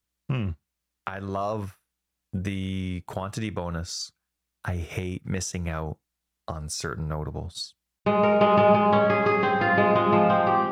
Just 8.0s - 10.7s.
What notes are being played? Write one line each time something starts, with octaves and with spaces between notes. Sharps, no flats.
G#3
A#4
G#3
G#3
G#3
C#4
G#4
G#4
C4
F4
G#3
G#3
F3
C4
G4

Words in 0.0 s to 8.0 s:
Hmm. I love the quantity bonus. I hate missing out on certain notables.